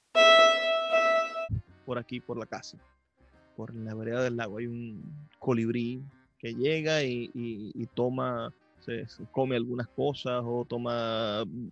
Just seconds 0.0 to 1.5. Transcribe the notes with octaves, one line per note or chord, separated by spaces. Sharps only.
E5
E5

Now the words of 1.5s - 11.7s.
por aquí, por la casa por la vereda del lago hay un colibrí que llega y, toma, se, come algunas cosas o toma